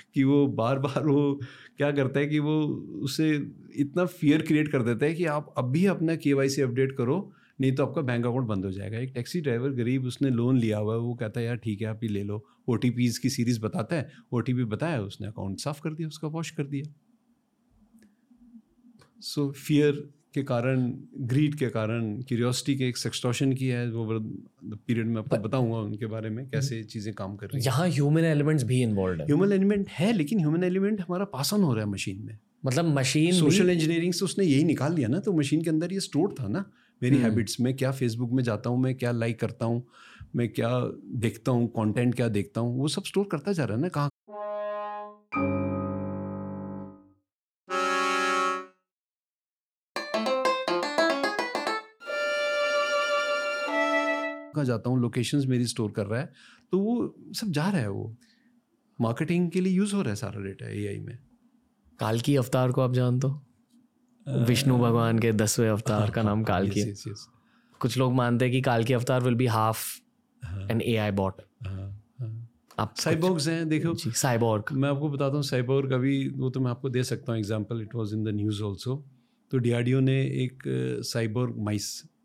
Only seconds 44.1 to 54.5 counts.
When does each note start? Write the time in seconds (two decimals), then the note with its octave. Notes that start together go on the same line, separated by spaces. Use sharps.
44.30 G#3
45.32 G1 C#4 D#6 D7
47.70 F#3 G3 C#4
49.96 D5
50.14 A3
50.26 C4
50.45 C5
50.68 F3
50.83 D4
50.98 E4
51.10 C#4
51.23 G#4
51.39 B4
51.55 D4
51.67 A4
52.06 D5 F6
53.69 D4 E5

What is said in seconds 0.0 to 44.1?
कि वो बार बार वो क्या करता है कि वो उसे इतना फियर क्रिएट कर देता है कि आप अब भी अपना के अपडेट करो नहीं तो आपका बैंक अकाउंट बंद हो जाएगा। एक टैक्सी ड्राइवर गरीब उसने लोन लिया हुआ है वो कहता है यार ठीक है आप ही ले लो। ओ की सीरीज़ बताता है। ओटीपी बताया उसने अकाउंट साफ़ कर दिया उसका वॉश कर दिया। सो फियर के कारण ग्रीड के कारण क्यूरियोसिटी के एक सेक्सटोशन की है वो पीरियड में आपको बताऊँगा उनके बारे में कैसे चीज़ें काम कर रही हैं। यहाँ ह्यूमन एलिमेंट्स भी इन्वॉल्व है। ह्यूमन एलिमेंट है लेकिन ह्यूमन एलिमेंट हमारा पास ऑन हो रहा है मशीन में। मतलब मशीन सोशल इंजीनियरिंग से उसने यही निकाल लिया ना तो मशीन के अंदर ये स्टोर था ना। मेरी हम्म। हैबिट्स में क्या फेसबुक में जाता हूँ मैं क्या लाइक करता हूँ मैं क्या देखता हूँ कंटेंट क्या देखता हूँ वो सब स्टोर करता जा रहा है ना कहाँ